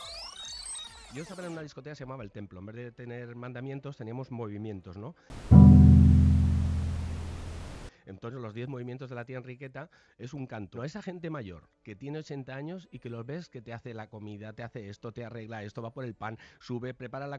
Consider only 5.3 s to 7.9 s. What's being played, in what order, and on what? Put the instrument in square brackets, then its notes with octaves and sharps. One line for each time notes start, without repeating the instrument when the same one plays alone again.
[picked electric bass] E2 B2 D3 G3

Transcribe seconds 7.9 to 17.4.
Entonces, los 10 movimientos de la tía Enriqueta es un canto. A esa gente mayor que tiene 80 años y que los ves que te hace la comida, te hace esto, te arregla esto, va por el pan, sube, prepara la